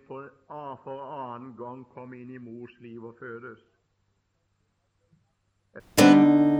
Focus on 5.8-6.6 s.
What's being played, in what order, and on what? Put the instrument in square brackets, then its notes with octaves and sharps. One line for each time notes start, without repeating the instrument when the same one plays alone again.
[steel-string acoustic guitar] D3 G3 B3 C4 D#4 B4